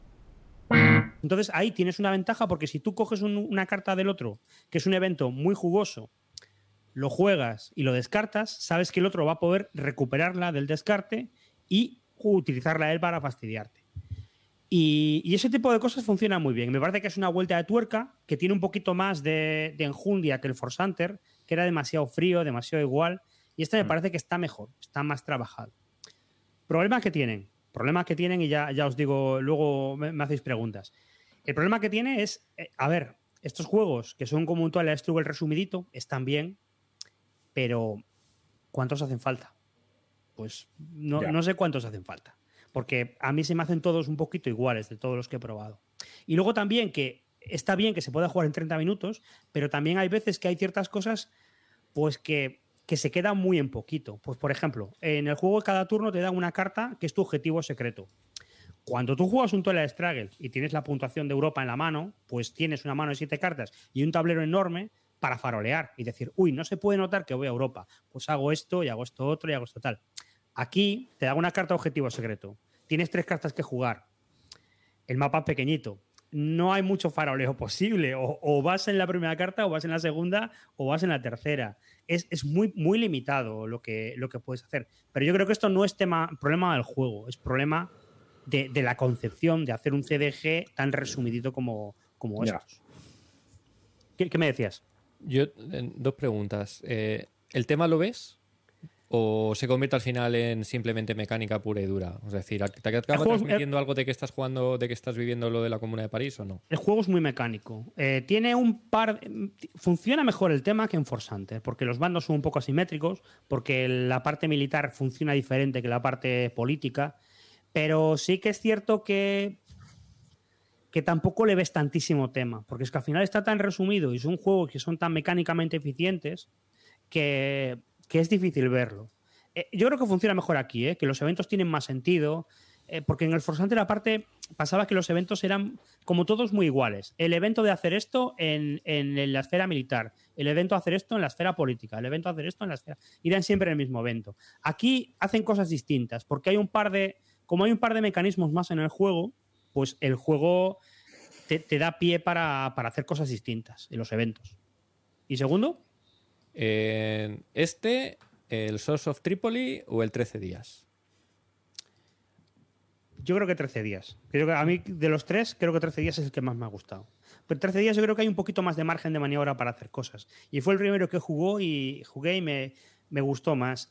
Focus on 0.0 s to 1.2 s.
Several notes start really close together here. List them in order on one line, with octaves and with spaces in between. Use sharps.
A#3 D#3 A2